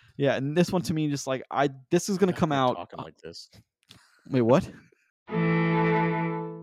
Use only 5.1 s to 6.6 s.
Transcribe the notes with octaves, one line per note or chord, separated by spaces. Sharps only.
E3 A3 A4